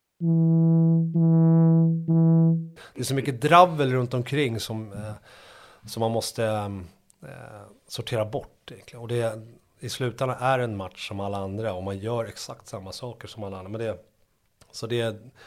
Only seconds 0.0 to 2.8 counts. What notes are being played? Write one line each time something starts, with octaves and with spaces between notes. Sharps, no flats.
E3
E3
E3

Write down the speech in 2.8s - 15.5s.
det är så mycket dravel runt omkring som, eh, som man måste eh, sortera bort egentligen. Och det, i slutändan är det en match som alla andra och man gör exakt samma saker som alla andra. Men det, Så det,